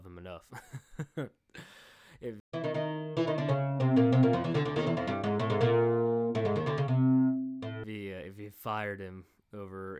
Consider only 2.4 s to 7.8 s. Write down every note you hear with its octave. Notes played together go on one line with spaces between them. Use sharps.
E3 E4
D#3 D#4
D#3 D#4
E3 E4
D#3 D#4
D3 D4
C#3 C#4
C3 C4
A#2 A#3
C3 C4
A#2 A#3
F2 F3
E2 E3
D2 D3
D2 D3
D#2 D#3
E2 E3
F2 F3
G2 G3
G#2 G#3
A2 A3
G#2 G#3
A#2 A#3
A2 A3
G#2 G#3
D#2 D#3
D2 D3
C#3
C3
A2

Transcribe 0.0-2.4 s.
him enough. if